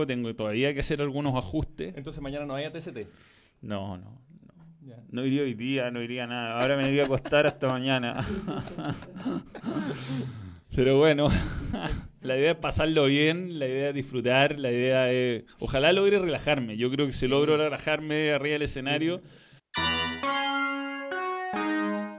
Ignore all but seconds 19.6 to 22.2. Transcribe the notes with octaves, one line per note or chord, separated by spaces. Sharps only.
E2 A#5 B5 D6 F#6 A6
C#4 C6 F6
F#4
G#3 D#4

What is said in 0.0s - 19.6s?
Tengo todavía que hacer algunos ajustes. Entonces mañana no vaya a TCT. No, no. No iría hoy día, no iría nada. Ahora me iría a acostar hasta mañana. Pero bueno, la idea es pasarlo bien, la idea es disfrutar, la idea es... Ojalá logre relajarme. Yo creo que si Sí. logro relajarme arriba del escenario,